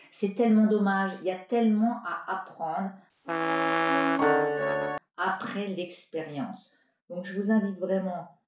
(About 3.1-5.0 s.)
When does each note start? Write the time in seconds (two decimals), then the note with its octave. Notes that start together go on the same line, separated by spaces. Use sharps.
3.29 E3 C#4
4.19 D3 D#3 C#6
4.57 D2 C#5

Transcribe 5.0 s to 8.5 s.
après l'expérience. Donc je vous invite vraiment